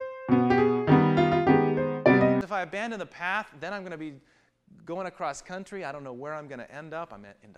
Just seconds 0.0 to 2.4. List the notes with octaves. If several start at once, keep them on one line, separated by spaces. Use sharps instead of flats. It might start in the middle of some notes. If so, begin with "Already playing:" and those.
Already playing: C5
B2 B3
G4
G#4
D#3 G3 B3
F4
F4
D#3 G#3 B3 G4
C5
C3 G3 B3 D5
D#5